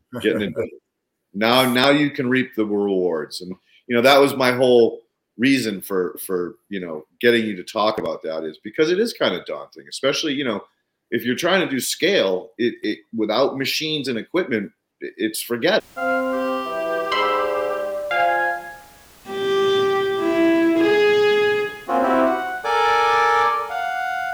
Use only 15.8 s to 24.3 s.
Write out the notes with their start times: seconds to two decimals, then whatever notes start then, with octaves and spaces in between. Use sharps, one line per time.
15.97 C4 F5
16.33 G4
16.66 F#3 E4 B4
17.12 G#2 D5 B5 C6 E6
18.11 F3 F5 G#5
19.31 G4
20.20 E4
20.79 G#4
21.88 A#3 C4 C#4 F4 F#4
22.03 C4 E4 F#4 G4
22.25 F#5
22.65 A4 A#4 D5 G#5 D6
23.70 F5 F#5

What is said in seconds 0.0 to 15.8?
getting it. Now, now you can reap the rewards, and you know that was my whole reason for for you know getting you to talk about that is because it is kind of daunting, especially you know if you're trying to do scale it, it without machines and equipment, it- it's forget